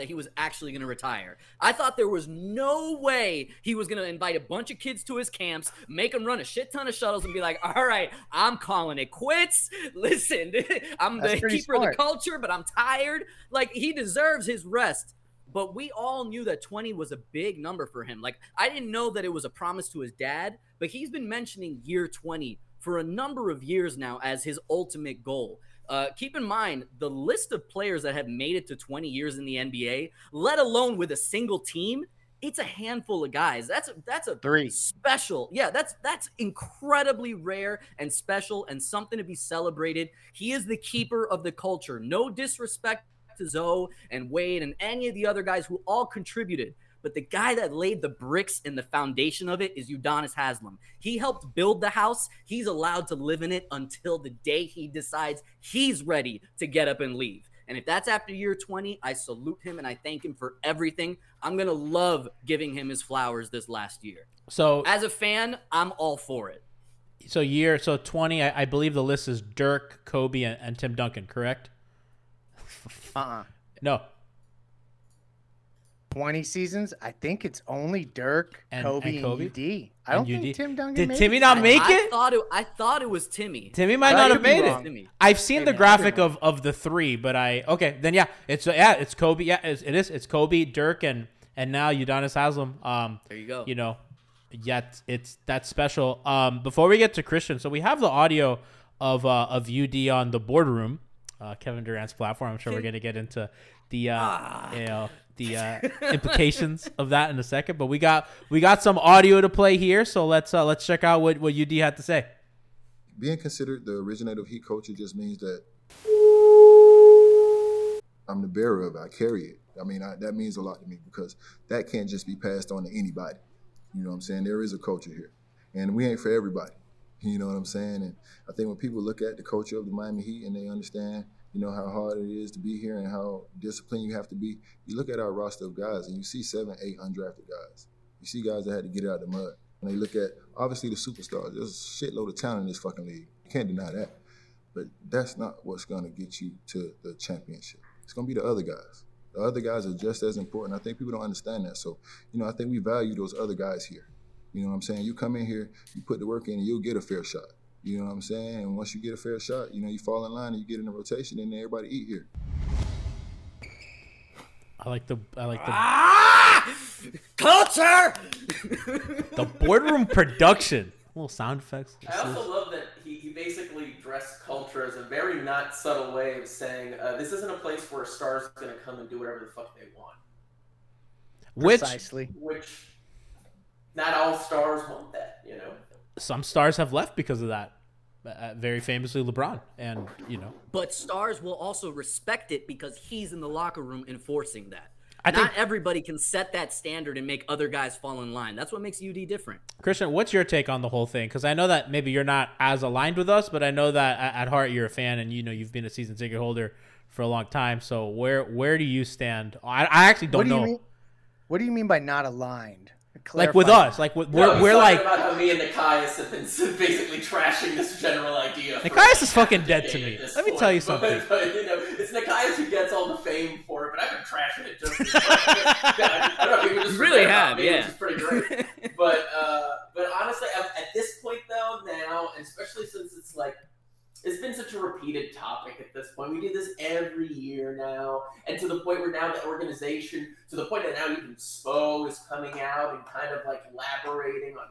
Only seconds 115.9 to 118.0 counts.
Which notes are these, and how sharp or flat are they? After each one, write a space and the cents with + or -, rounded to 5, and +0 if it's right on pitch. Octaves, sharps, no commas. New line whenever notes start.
G#4 +35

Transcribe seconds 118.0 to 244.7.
I'm the bearer of it. I carry it. I mean, I, that means a lot to me because that can't just be passed on to anybody. You know what I'm saying? There is a culture here, and we ain't for everybody. You know what I'm saying? And I think when people look at the culture of the Miami Heat and they understand, you know, how hard it is to be here and how disciplined you have to be, you look at our roster of guys and you see seven, eight undrafted guys. You see guys that had to get out of the mud. And they look at obviously the superstars. There's a shitload of talent in this fucking league. You can't deny that. But that's not what's going to get you to the championship. It's going to be the other guys. The other guys are just as important. I think people don't understand that. So, you know, I think we value those other guys here. You know what I'm saying? You come in here, you put the work in, and you'll get a fair shot. You know what I'm saying? And once you get a fair shot, you know, you fall in line and you get in the rotation, and everybody eat here. I like the I like the Ah! Culture. the boardroom production. Little sound effects. I also love that he, he basically dressed culture as a very not subtle way of saying uh, this isn't a place where a star's going to come and do whatever the fuck they want. Which Precisely. Which not all stars want that, you know. Some stars have left because of that. Uh, very famously, LeBron, and you know, But stars will also respect it because he's in the locker room enforcing that. I Not think- everybody can set that standard and make other guys fall in line. That's what makes UD different. Christian, what's your take on the whole thing? Because I know that maybe you're not as aligned with us, but I know that at at heart you're a fan, and you know you've been a season ticket holder for a long time. So where where do you stand? I, I actually don't What do know. you mean? What do you mean by not aligned? Like with us, like we're he's we're talking like about how me and Nikias have been basically trashing this general idea. Nikias is fucking dead to me. at this Let me point. tell you something. But, you know, it's Nikias who gets all the fame for it, but I've been trashing it just. as. I don't know people just really have, me, yeah. Which is pretty great. but uh, but honestly, at, at this point though, now, especially since it's like it's been such a repeated topic at this point. We do this every year now, and to the point where now the organization, to the point that now even Spo is coming out and kind of like elaborating on